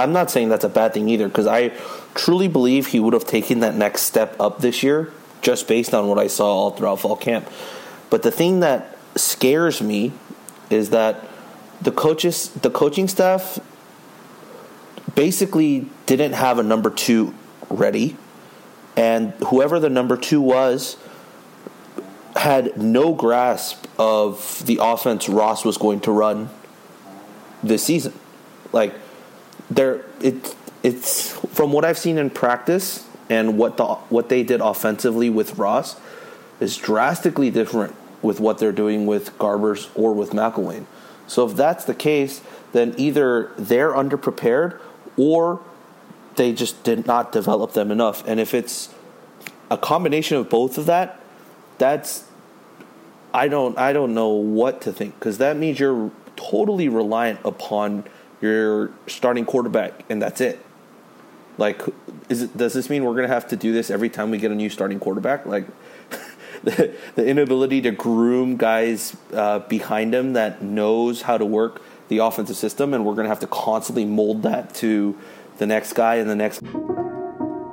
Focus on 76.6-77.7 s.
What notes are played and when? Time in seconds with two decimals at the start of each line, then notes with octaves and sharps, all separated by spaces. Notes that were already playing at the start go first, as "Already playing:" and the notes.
Already playing: C#2 C3 F3 A#3
76.74 D#4
76.89 F#4
76.97 F4
77.40 D#4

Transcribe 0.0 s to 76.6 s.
I'm not saying that's a bad thing either because I truly believe he would have taken that next step up this year just based on what I saw all throughout fall camp. But the thing that scares me is that the coaches the coaching staff basically didn't have a number 2 ready and whoever the number 2 was had no grasp of the offense Ross was going to run this season. Like there it it's from what I've seen in practice and what the what they did offensively with Ross is drastically different with what they're doing with Garbers or with McIlwain. So if that's the case, then either they're underprepared or they just did not develop them enough. And if it's a combination of both of that, that's I don't I don't know what to think because that means you're totally reliant upon your starting quarterback and that's it. Like, is it, does this mean we're going to have to do this every time we get a new starting quarterback? Like, the, the inability to groom guys uh, behind him that knows how to work the offensive system, and we're going to have to constantly mold that to the next guy and the next